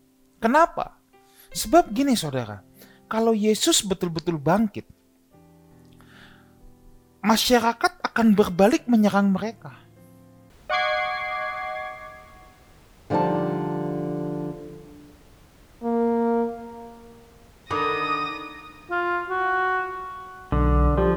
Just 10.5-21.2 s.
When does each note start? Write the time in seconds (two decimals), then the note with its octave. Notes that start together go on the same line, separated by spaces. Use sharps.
10.70 D#5 F#5 C#6 D6 G#6 C7
13.10 D3 F3 G3 D#4 A5
15.83 A#3
17.71 D3 D#3 B5 D6 D#6 A#6 D#7
18.91 F4
19.30 F#4
20.52 B1 D3
20.98 F3 G3